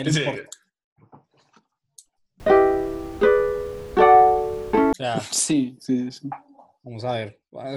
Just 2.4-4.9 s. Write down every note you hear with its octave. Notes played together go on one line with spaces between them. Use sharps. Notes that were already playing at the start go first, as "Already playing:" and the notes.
E4 G4 B4 D#5
G#4 B4 D5
F#4 A4 D5 F#5
C#4 E4 A4